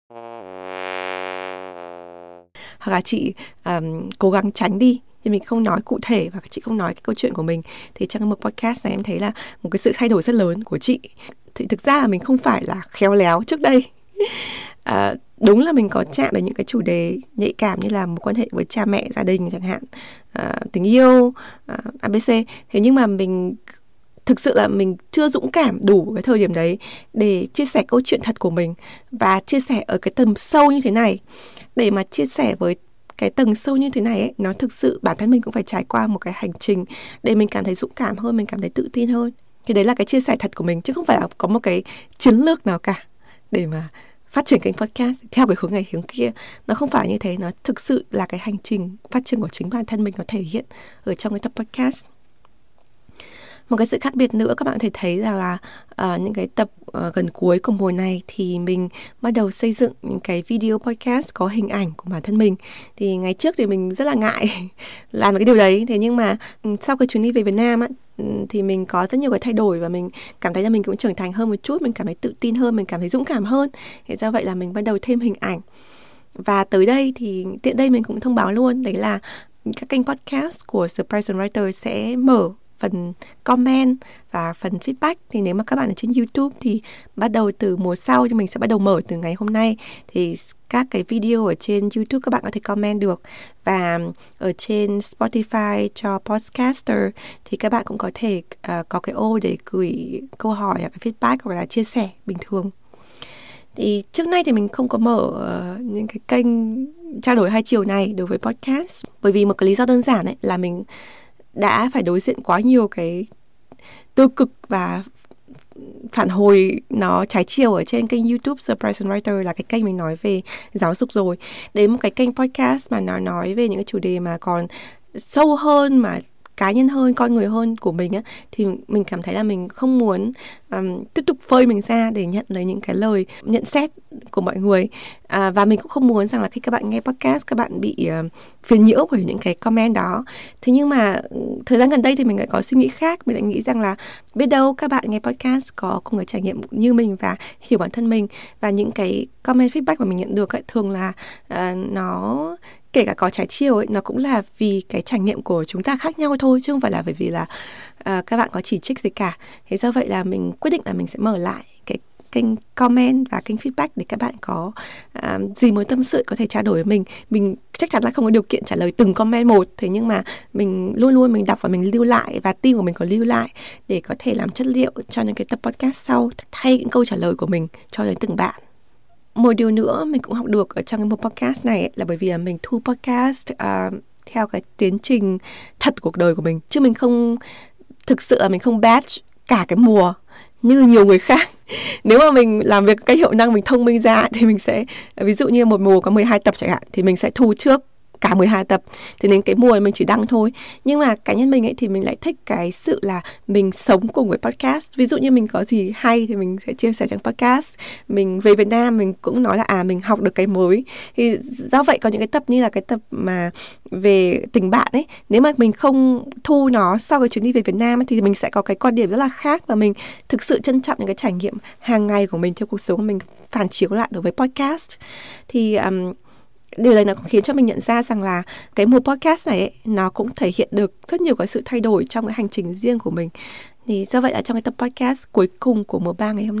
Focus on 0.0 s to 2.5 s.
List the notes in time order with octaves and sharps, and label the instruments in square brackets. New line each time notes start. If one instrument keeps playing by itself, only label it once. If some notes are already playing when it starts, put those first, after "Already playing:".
[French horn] A#2
F#2
F2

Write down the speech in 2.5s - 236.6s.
Hoặc là chị um, cố gắng tránh đi thì mình không nói cụ thể và chị không nói cái câu chuyện của mình. Thì trong cái mục podcast này em thấy là một cái sự thay đổi rất lớn của chị. Thì thực ra là mình không phải là khéo léo trước đây. À, đúng là mình có chạm đến những cái chủ đề nhạy cảm như là một quan hệ với cha mẹ gia đình chẳng hạn à, tình yêu à, abc thế nhưng mà mình thực sự là mình chưa dũng cảm đủ cái thời điểm đấy để chia sẻ câu chuyện thật của mình và chia sẻ ở cái tầm sâu như thế này. Để mà chia sẻ với cái tầng sâu như thế này ấy, nó thực sự bản thân mình cũng phải trải qua một cái hành trình để mình cảm thấy dũng cảm hơn mình cảm thấy tự tin hơn. Thì đấy là cái chia sẻ thật của mình chứ không phải là có một cái chiến lược nào cả để mà phát triển kênh podcast theo cái hướng này hướng kia. Nó không phải như thế nó thực sự là cái hành trình phát triển của chính bản thân mình nó thể hiện ở trong cái tập podcast một cái sự khác biệt nữa các bạn có thể thấy rằng là uh, những cái tập uh, gần cuối của mùa này thì mình bắt đầu xây dựng những cái video podcast có hình ảnh của bản thân mình. Thì ngày trước thì mình rất là ngại làm cái điều đấy. Thế nhưng mà ừ, sau cái chuyến đi về Việt Nam á ừ, thì mình có rất nhiều cái thay đổi và mình cảm thấy là mình cũng trưởng thành hơn một chút mình cảm thấy tự tin hơn mình cảm thấy dũng cảm hơn. Thế do vậy là mình bắt đầu thêm hình ảnh. Và tới đây thì tiện đây mình cũng thông báo luôn đấy là các kênh podcast của The Present Writer sẽ mở phần comment và phần feedback. Thì nếu mà các bạn ở trên YouTube thì bắt đầu từ mùa sau thì mình sẽ bắt đầu mở từ ngày hôm nay. Thì các cái video ở trên YouTube các bạn có thể comment được. Và ở trên Spotify cho podcaster thì các bạn cũng có thể uh, có cái ô để gửi câu hỏi hoặc cái feedback hoặc là chia sẻ bình thường. Thì trước nay thì mình không có mở uh, những cái kênh trao đổi hai chiều này đối với podcast. Bởi vì một cái lý do đơn giản ấy là mình đã phải đối diện quá nhiều cái tiêu cực và phản hồi nó trái chiều ở trên kênh YouTube Surprise and Writer là cái kênh mình nói về giáo dục rồi. Đến một cái kênh podcast mà nó nói về những cái chủ đề mà còn sâu hơn mà cá nhân hơn con người hơn của mình á thì mình cảm thấy là mình không muốn um, tiếp tục phơi mình ra để nhận lấy những cái lời nhận xét của mọi người. À, và mình cũng không muốn rằng là khi các bạn nghe podcast các bạn bị uh, phiền nhiễu bởi những cái comment đó. Thế nhưng mà thời gian gần đây thì mình lại có suy nghĩ khác mình lại nghĩ rằng là biết đâu các bạn nghe podcast có cùng cái trải nghiệm như mình và hiểu bản thân mình. Và những cái comment feedback mà mình nhận được ấy, thường là uh, nó kể cả có trái chiều ấy nó cũng là vì cái trải nghiệm của chúng ta khác nhau thôi chứ không phải là bởi vì là uh, các bạn có chỉ trích gì cả. Thế do vậy là mình quyết định là mình sẽ mở lại cái kênh comment và kênh feedback để các bạn có uh, gì mới tâm sự có thể trao đổi với mình. Mình chắc chắn là không có điều kiện trả lời từng comment một thế nhưng mà mình luôn luôn mình đọc và mình lưu lại và team của mình có lưu lại để có thể làm chất liệu cho những cái tập podcast sau thay những câu trả lời của mình cho đến từng bạn một điều nữa mình cũng học được ở trong cái một podcast này là bởi vì là mình thu podcast uh, theo cái tiến trình thật cuộc đời của mình. Chứ mình không thực sự là mình không batch cả cái mùa như nhiều người khác. Nếu mà mình làm việc cái hiệu năng mình thông minh ra thì mình sẽ ví dụ như một mùa có 12 tập chẳng hạn thì mình sẽ thu trước cả 12 tập thế nên cái mùa mình chỉ đăng thôi. Nhưng mà cá nhân mình ấy thì mình lại thích cái sự là mình sống cùng với podcast. Ví dụ như mình có gì hay thì mình sẽ chia sẻ trong podcast. Mình về Việt Nam mình cũng nói là à mình học được cái mới. Thì do vậy có những cái tập như là cái tập mà về tình bạn ấy nếu mà mình không thu nó sau cái chuyến đi về Việt Nam ấy, thì mình sẽ có cái quan điểm rất là khác và mình thực sự trân trọng những cái trải nghiệm hàng ngày của mình trong cuộc sống của mình phản chiếu lại đối với podcast. Thì um, điều này nó cũng khiến cho mình nhận ra rằng là cái mùa podcast này ấy, nó cũng thể hiện được rất nhiều cái sự thay đổi trong cái hành trình riêng của mình. Thì do vậy là trong cái tập podcast cuối cùng của mùa 3 ngày hôm